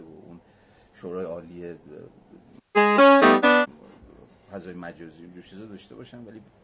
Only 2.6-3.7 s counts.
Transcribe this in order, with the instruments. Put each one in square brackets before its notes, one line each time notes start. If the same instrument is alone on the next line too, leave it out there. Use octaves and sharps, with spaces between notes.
[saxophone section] G#3 G#4
C#4
G3 A3 B3 D#4
B3 D4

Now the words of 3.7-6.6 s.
فضای مجازی و چیزا داشته باشن ولی